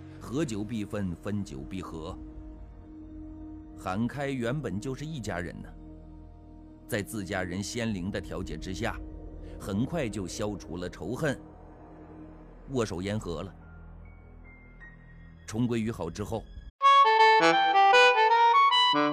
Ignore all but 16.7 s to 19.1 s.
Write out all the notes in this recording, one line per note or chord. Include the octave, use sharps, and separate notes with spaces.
C#5
A4
A4
E3
G5
G4
B4
A4
A#4
C#6
B5
D3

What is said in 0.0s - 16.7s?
合久必分，分久必合。韩开原本就是一家人呢，在自家人仙灵的调解之下，很快就消除了仇恨，握手言和了。重归于好之后，